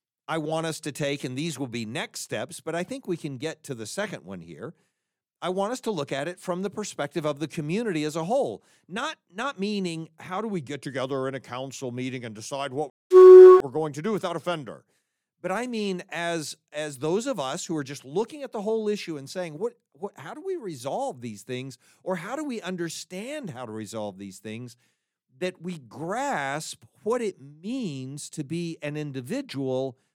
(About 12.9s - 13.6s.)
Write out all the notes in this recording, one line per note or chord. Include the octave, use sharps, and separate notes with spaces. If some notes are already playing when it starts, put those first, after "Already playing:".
F#4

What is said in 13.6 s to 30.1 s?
we're going to do without offender, but I mean as as those of us who are just looking at the whole issue and saying, what what how do we resolve these things or how do we understand how to resolve these things that we grasp what it means to be an individual